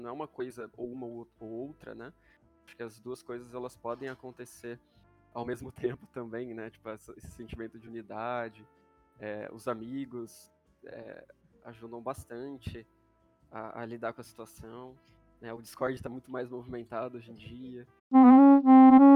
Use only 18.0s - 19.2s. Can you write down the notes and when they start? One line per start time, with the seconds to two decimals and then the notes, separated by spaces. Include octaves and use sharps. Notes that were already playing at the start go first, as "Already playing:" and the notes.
18.14 C4
18.24 B3
18.31 C4
18.38 C#4
18.63 C4
18.90 C4
18.99 C#4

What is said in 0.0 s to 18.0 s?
Não é uma coisa ou uma ou outra, né? Acho que as duas coisas elas podem acontecer ao mesmo tempo também, né? Tipo, esse sentimento de unidade. É, os amigos é, ajudam bastante a, a, lidar com a situação. Né? O Discord está muito mais movimentado hoje em dia.